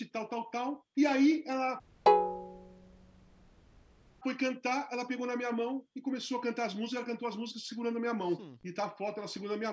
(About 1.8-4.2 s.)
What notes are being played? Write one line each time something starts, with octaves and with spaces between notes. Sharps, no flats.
F#3 G#4 B4